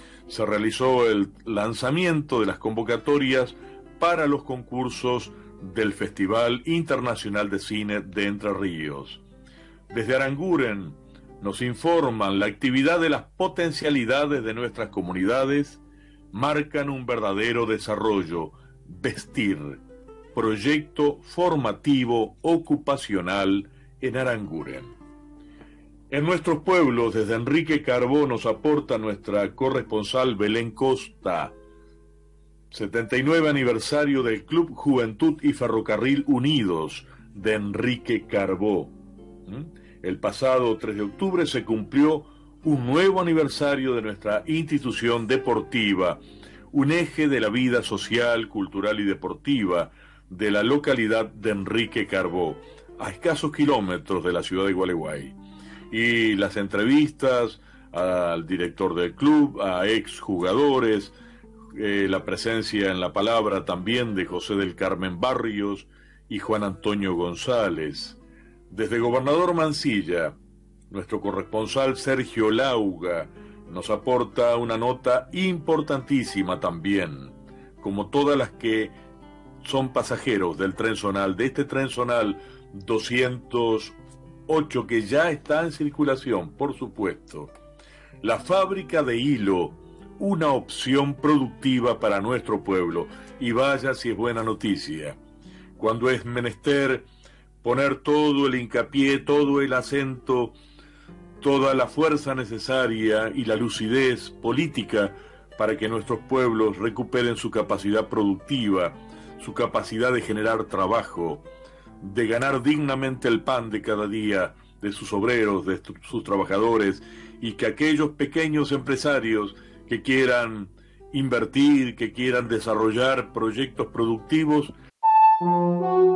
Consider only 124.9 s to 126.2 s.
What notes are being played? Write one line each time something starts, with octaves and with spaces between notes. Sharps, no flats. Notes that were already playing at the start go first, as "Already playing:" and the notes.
A5
F3
F#4